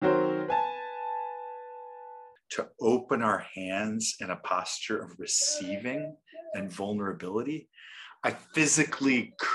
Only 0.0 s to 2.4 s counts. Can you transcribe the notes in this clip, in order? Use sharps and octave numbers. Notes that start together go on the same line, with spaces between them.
D#3 F#3 C4 F#4 A#4 C5
B4 G#5 A5